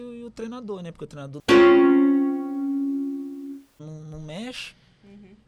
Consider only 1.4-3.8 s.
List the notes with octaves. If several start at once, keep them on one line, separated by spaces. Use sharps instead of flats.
C4 C#4 F4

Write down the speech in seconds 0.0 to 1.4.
o- e o treinador, né? Porque o treinador